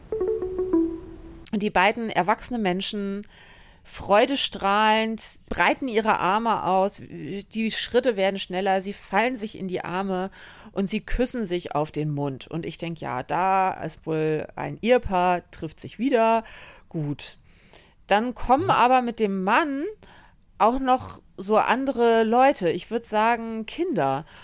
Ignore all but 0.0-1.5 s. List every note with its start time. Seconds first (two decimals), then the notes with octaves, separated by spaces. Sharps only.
0.12 A4
0.21 F#4
0.28 A4
0.42 F#4
0.59 F#4
0.73 E4